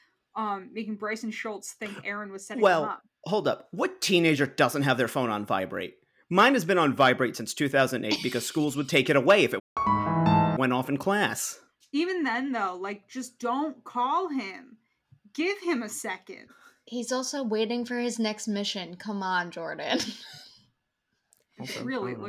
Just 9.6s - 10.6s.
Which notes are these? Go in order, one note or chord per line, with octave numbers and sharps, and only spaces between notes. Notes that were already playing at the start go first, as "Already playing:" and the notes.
C#6
G#2 B5
E3
G#2 A5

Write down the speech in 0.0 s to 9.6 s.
um, making Bryson Schultz think Aaron was setting him Well, up. hold up. What teenager doesn't have their phone on vibrate? Mine has been on vibrate since 2008 because schools would take it away if it